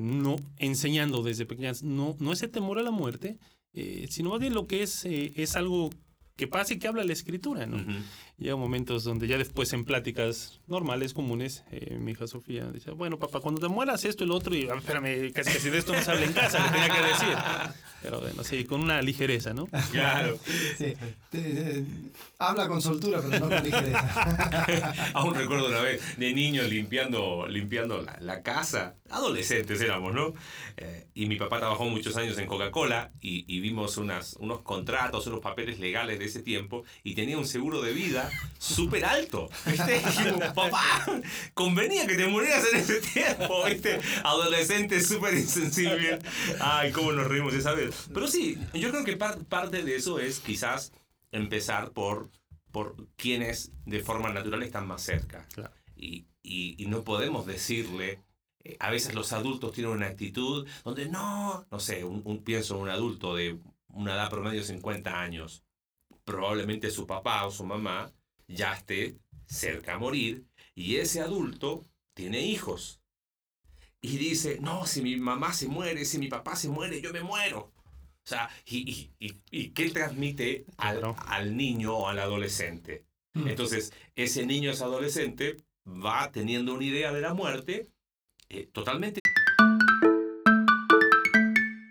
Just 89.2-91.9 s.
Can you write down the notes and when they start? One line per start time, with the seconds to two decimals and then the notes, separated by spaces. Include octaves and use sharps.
89.25 B6
89.36 A6
89.47 G6
89.59 A3 D6 F#6
89.80 F#6
89.88 E6 G6
90.02 E4 A4
90.46 A3 E6 G6
90.68 D6 F#6
90.90 E4 A4 D6 F#6
91.01 A6
91.12 E6 G6
91.25 C#7
91.34 A3 G6 B6
91.56 A6 C#7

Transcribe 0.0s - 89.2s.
no enseñando desde pequeñas, no, no ese temor a la muerte, eh, sino más bien lo que es, es algo que pasa y que habla la escritura, ¿no? Llega momentos donde ya después en pláticas normales, comunes, mi hija Sofía dice, bueno, papá, cuando te mueras esto y lo otro, y ah, espérame, casi casi de esto no se habla en casa, le tenía que decir. Pero bueno, sí, con una ligereza, ¿no? Claro. Sí. habla con soltura, pero no con ligereza. Aún recuerdo una vez de niño limpiando, limpiando la, casa. Adolescentes éramos, ¿no? Eh, y mi papá trabajó muchos años en Coca-Cola y, vimos unas, unos contratos, unos papeles legales de ese tiempo y tenía un seguro de vida súper alto. ¿Viste? dijimos, papá, convenía que te murieras en ese tiempo, ¿viste? Adolescente súper insensible. Ay, cómo nos reímos esa vez. Pero sí, yo creo que parte de eso es quizás empezar por, por quienes de forma natural están más cerca. Y, y, no podemos decirle, eh, a veces los adultos tienen una actitud donde no, no sé, un, pienso en un adulto de una edad promedio de 50 años, probablemente su papá o su mamá ya esté cerca a morir y ese adulto tiene hijos. Y dice, no, si mi mamá se muere, si mi papá se muere, yo me muero. O sea, ¿y, y, qué transmite al, niño o al adolescente? Mm. Entonces, ese niño, ese adolescente, va teniendo una idea de la muerte eh, totalmente